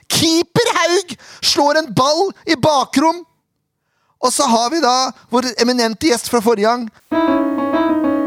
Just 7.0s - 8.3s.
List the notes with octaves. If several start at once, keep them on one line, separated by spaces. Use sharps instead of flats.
D#4 E4
C#4
C#4
D#4 E4
D#4
C#4